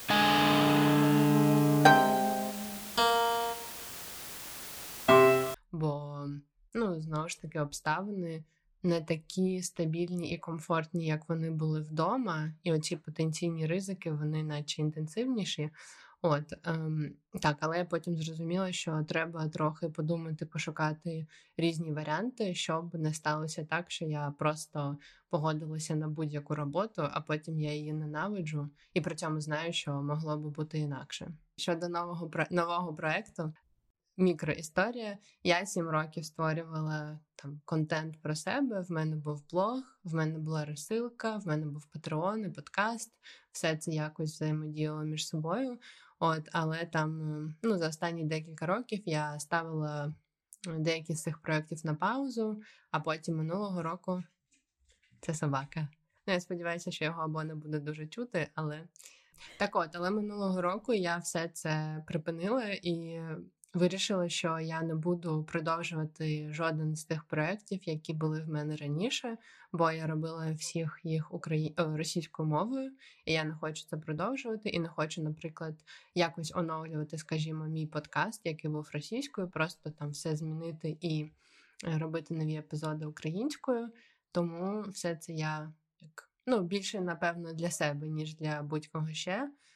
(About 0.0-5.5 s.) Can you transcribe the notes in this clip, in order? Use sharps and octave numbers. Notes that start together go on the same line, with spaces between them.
D3 G#3 D#5 G#5
C3 G5
A#3
C3 E5 C6 D6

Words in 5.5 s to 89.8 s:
бо ну, знову ж таки обставини не такі стабільні і комфортні, як вони були вдома, і оці потенційні ризики, вони наче інтенсивніші. От ем, так, але я потім зрозуміла, що треба трохи подумати, пошукати різні варіанти, щоб не сталося так, що я просто погодилася на будь-яку роботу, а потім я її ненавиджу, і при цьому знаю, що могло би бути інакше. Щодо нового нового проекту, мікроісторія. Я сім років створювала там контент про себе. В мене був блог, в мене була розсилка, в мене був патреон і подкаст. Все це якось взаємодіяло між собою. От, але там ну, за останні декілька років я ставила деякі з цих проєктів на паузу, а потім минулого року це собака. Ну, я сподіваюся, що його або не буде дуже чути, але так от, але минулого року я все це припинила і Вирішила, що я не буду продовжувати жоден з тих проєктів, які були в мене раніше, бо я робила всіх їх украї... російською мовою, і я не хочу це продовжувати. І не хочу, наприклад, якось оновлювати, скажімо, мій подкаст, який був російською, просто там все змінити і е, робити нові епізоди українською. Тому все це я як ну більше, напевно, для себе, ніж для будь-кого ще